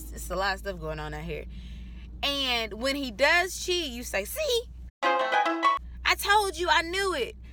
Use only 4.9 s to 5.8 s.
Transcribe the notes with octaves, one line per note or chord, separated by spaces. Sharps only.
C#4 F4 G#4 C5
A3 C4
B4 D#5 G5 G#5
E4
B5 C#6